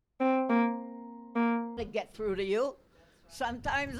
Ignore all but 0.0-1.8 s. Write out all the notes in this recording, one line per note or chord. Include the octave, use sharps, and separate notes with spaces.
C4
A#3
A#3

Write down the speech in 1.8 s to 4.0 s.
to get through to you. Sometimes